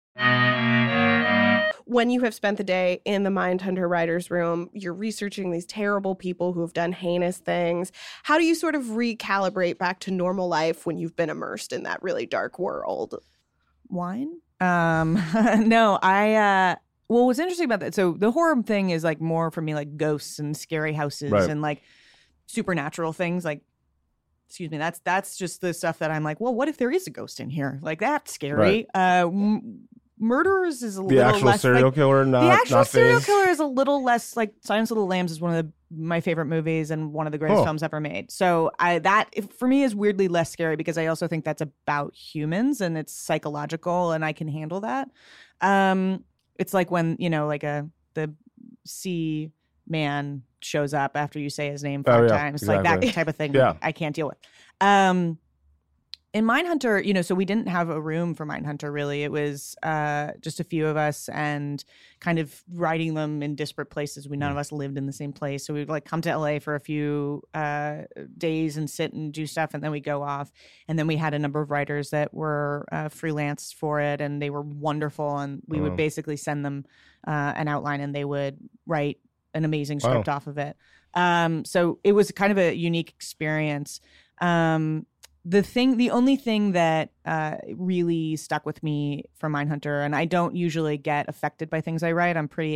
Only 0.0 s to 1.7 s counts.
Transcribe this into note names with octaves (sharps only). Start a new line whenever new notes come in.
B2 G#3 B3 D#5
B2 A#3 E5
G#2 D#3 A#3 C#5
G#2 G3 A#3 D#5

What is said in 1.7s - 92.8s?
when you have spent the day in the Mindhunter writers' room? You're researching these terrible people who have done heinous things. How do you sort of recalibrate back to normal life when you've been immersed in that really dark world? wine. Um, no, I. uh Well, what's interesting about that? So the horror thing is like more for me, like ghosts and scary houses Right. and like supernatural things. Like excuse me that's that's just the stuff that i'm like well what if there is a ghost in here like that's scary uh m- murderers is a The little actual less serial like, killer, not the actual not serial killer is a little less like Silence of the Lambs is one of the, my favorite movies and one of the greatest Huh. films ever made. So I that for me is weirdly less scary because I also think that's about humans and it's psychological and I can handle that. Um, it's like when you know like a the sea man shows up after you say his name Oh, five yeah, times, like that type of thing. Yeah. I can't deal with. Um, in Mindhunter, you know, so we didn't have a room for Mindhunter really. It was uh, just a few of us and kind of writing them in disparate places. We none of us lived in the same place, so we'd like come to LA for a few uh, days and sit and do stuff, and then we go off. And then we had a number of writers that were uh, freelance for it, and they were wonderful. And we Wow. would basically send them uh, an outline, and they would write an amazing Wow. script off of it. Um, so it was kind of a unique experience. Um, the thing, the only thing that uh, really stuck with me from Mindhunter, and I don't usually get affected by things I write. I'm pretty